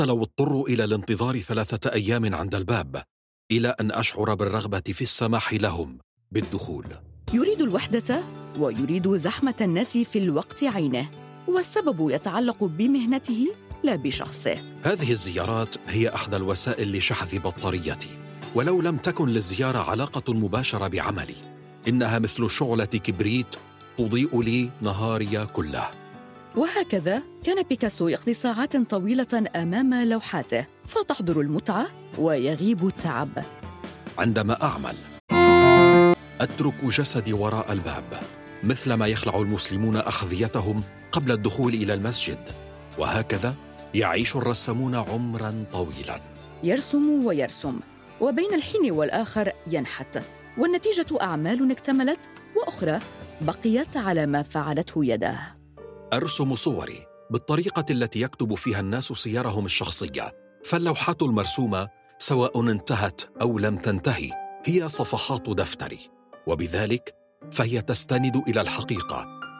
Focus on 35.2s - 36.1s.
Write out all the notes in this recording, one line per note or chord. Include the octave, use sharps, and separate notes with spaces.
F2 F4
F2
C3
F3
F3